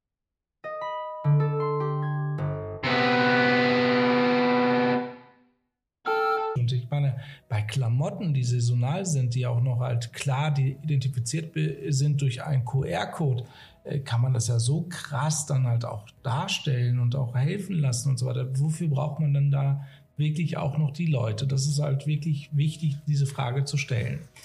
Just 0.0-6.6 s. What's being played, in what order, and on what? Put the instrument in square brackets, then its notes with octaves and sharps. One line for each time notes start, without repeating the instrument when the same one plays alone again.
[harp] D#5
B5
D3
A4
C6
G4
G#6
G1
[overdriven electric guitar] C3 B3
[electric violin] A4 [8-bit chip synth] G5 E6 F6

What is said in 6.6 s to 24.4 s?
Und ich meine, bei Klamotten, die saisonal sind, die auch noch halt klar die identifiziert sind durch einen QR-Code, kann man das ja so krass dann halt auch darstellen und auch helfen lassen und so weiter. Wofür braucht man dann da wirklich auch noch die Leute? Das ist halt wirklich wichtig, diese Frage zu stellen.